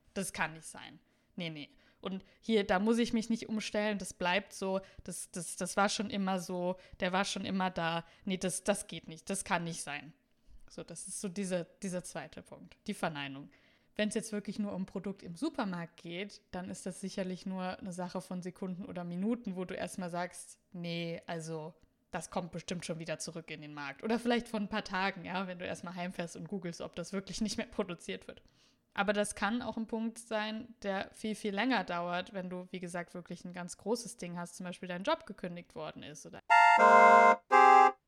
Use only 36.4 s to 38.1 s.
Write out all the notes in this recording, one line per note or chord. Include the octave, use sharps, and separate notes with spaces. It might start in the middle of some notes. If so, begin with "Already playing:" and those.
F5 A5 A#5
G#3 A#3 C5 F5
C4 G4 G#4 C5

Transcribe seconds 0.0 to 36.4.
das kann nicht sein. Nee, nee. Und hier, da muss ich mich nicht umstellen, das bleibt so, das, das, das war schon immer so, der war schon immer da. Nee, das, das geht nicht, das kann nicht sein. So, das ist so dieser, dieser zweite Punkt, die Verneinung. Wenn es jetzt wirklich nur um Produkt im Supermarkt geht, dann ist das sicherlich nur eine Sache von Sekunden oder Minuten, wo du erstmal sagst, nee, also das kommt bestimmt schon wieder zurück in den Markt. Oder vielleicht von ein paar Tagen, ja, wenn du erstmal heimfährst und googelst, ob das wirklich nicht mehr produziert wird. Aber das kann auch ein Punkt sein, der viel, viel länger dauert, wenn du, wie gesagt, wirklich ein ganz großes Ding hast, zum Beispiel dein Job gekündigt worden ist oder